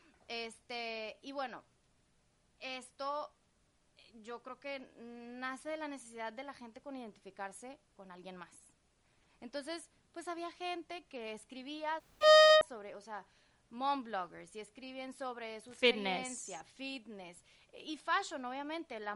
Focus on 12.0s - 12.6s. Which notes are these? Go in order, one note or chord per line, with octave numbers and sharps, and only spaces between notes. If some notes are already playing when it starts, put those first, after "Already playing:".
D#5